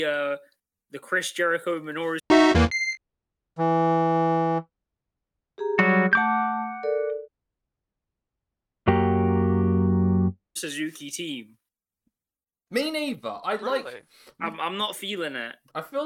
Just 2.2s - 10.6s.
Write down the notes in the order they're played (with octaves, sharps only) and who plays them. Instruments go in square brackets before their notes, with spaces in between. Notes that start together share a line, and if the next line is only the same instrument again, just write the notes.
[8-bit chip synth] D#4 F#4 E5
E2 E3 A#3
C7
[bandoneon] E3
[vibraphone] G4 G#4 A#5
[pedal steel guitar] F#3 G3 F#4
[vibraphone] A3 A5 [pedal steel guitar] F#5 D6 G6
[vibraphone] A4 A#4 D5
[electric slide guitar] F#2 F#3 A#3 G4